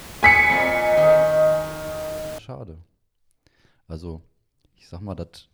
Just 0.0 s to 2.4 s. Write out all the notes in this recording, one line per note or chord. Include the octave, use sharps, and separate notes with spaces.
G#5 B6 C#7
F2 A#2
D#3